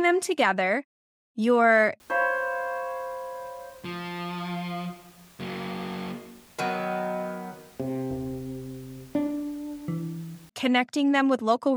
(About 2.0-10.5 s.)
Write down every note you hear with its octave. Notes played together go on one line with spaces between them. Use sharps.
C5 C#5 F5 B5
F3
F#3 A#3
D#3 F#3 B3
C3
D#1
D4
E3